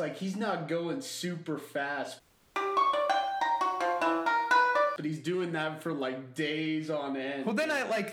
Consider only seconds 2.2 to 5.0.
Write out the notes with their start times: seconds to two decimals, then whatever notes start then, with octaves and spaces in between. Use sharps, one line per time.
2.56 G4
2.77 C#6
2.93 D5
3.10 G5
3.41 A#5
3.61 F#4
3.80 F3
4.01 E3
4.26 A#4
4.51 B4
4.75 D5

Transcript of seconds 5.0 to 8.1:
but he's doing that for like days on end. Well, then I like